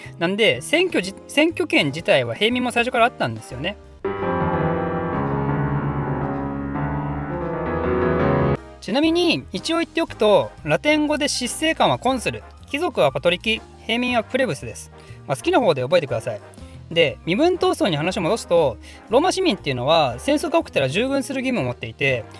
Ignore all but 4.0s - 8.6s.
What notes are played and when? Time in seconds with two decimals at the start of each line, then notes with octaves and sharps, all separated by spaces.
4.05 G2 G3
4.22 F2 F3
4.40 D#2 D#3
4.53 E3
4.58 D#2 D#3
5.12 C#2 C#3
5.30 D#2 D#3
5.48 D2 D3
5.79 A#2
5.93 B2
6.07 C3
6.21 C#2 C#3
6.75 D2 D3
7.30 F3
7.41 E3
7.53 D#3
7.66 E2 E3
7.83 F#2 F#3
8.01 E2 E3
8.19 C#2 C#3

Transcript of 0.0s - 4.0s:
なんで選挙選挙権自体は平民も最初からあったんですよね。